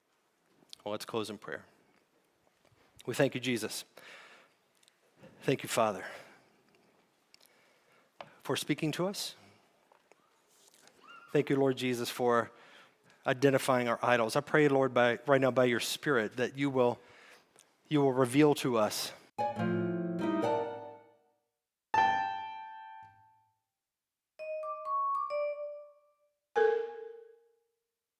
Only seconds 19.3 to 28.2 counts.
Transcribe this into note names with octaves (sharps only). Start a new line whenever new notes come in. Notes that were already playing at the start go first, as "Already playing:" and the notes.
D5 F#5 G#5
A2 F3
G3 D#4 E4
A#4 D5 F#5 G#5 A5
G5 A5
D#5
D6
C#6
D6
D5
A4 A#4 G#5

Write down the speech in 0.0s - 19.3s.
Well, let's close in prayer. We thank you, Jesus. Thank you, Father, for speaking to us. Thank you, Lord Jesus, for identifying our idols. I pray, Lord, by, right now by your Spirit, that you will, you will reveal to us,